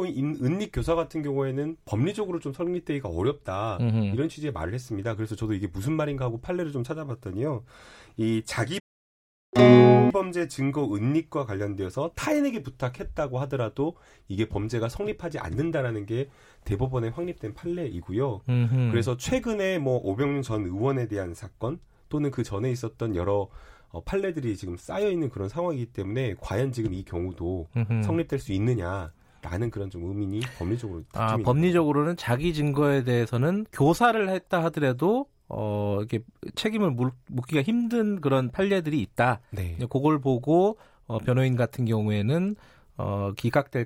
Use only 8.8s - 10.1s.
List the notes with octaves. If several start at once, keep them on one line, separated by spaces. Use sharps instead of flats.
B2 G#3 F#4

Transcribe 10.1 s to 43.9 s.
범죄 증거 은닉과 관련되어서 타인에게 부탁했다고 하더라도 이게 범죄가 성립하지 않는다라는 게 대법원에 확립된 판례이고요. 음흠. 그래서 최근에 뭐 오병윤 전 의원에 대한 사건 또는 그 전에 있었던 여러 어, 판례들이 지금 쌓여 있는 그런 상황이기 때문에 과연 지금 이 경우도 음흠. 성립될 수 있느냐 라는 그런 좀 의문이 법리적으로 아, 법리적으로는 자기 증거에 대해서는 교사를 했다 하더라도 어, 이렇게 책임을 물, 묻기가 힘든 그런 판례들이 있다. 네. 그걸 보고 어, 변호인 같은 경우에는 어, 기각될